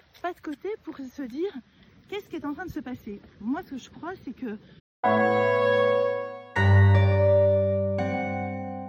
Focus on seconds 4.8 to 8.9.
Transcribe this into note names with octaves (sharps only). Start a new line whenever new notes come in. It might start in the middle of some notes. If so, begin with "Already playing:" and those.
A2 B3 C#5 E5 F#5 B5
G2 A#5 F#6 A#6 B6
D5
C4 F#5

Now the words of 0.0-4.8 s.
pas de côté pour se dire qu'est-ce qui est en train de se passer? Moi, ce que je crois, c'est que